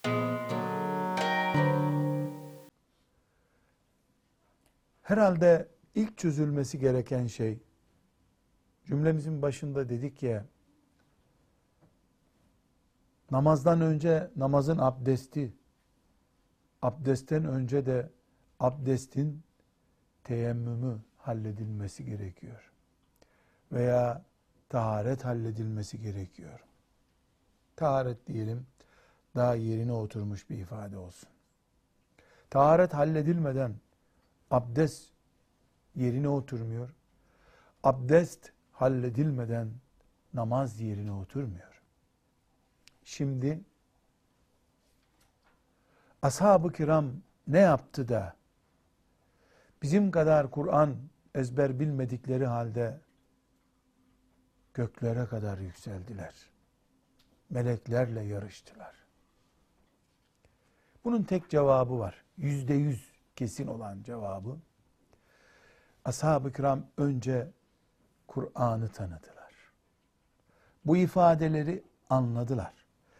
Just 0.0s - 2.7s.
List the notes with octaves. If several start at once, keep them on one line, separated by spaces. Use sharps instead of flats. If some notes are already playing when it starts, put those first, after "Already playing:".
A#2 F3 G#3 B3
D3 F#3 A#3 D4
D#4 A#4 G5
D3 D4 B4 C5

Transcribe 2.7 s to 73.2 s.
Herhalde ilk çözülmesi gereken şey cümlemizin başında dedik ya namazdan önce namazın abdesti abdestten önce de abdestin teyemmümü halledilmesi gerekiyor. Veya taharet halledilmesi gerekiyor. Taharet diyelim daha yerine oturmuş bir ifade olsun. Taharet halledilmeden abdest yerine oturmuyor. Abdest halledilmeden namaz yerine oturmuyor. Şimdi ashab-ı kiram ne yaptı da bizim kadar Kur'an ezber bilmedikleri halde göklere kadar yükseldiler. Meleklerle yarıştılar. Bunun tek cevabı var. Yüzde yüz kesin olan cevabı. Ashab-ı kiram önce Kur'an'ı tanıdılar. Bu ifadeleri anladılar.